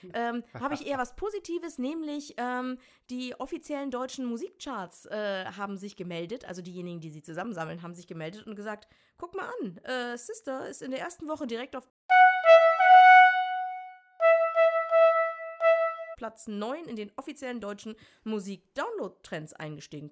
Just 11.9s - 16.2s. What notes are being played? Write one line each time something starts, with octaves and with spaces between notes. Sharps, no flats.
F#5
E5
F#5
E5
E5
E5
E5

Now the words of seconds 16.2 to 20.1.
Platz 9 in den offiziellen deutschen Musik-Download-Trends eingestiegen.